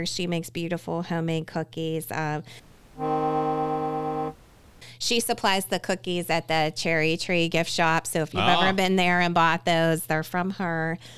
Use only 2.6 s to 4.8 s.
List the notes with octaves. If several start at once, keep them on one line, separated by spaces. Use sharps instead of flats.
D#3 C4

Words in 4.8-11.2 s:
she supplies the cookies at the Cherry Tree gift shop. So if you've Ah. ever been there and bought those, they're from her.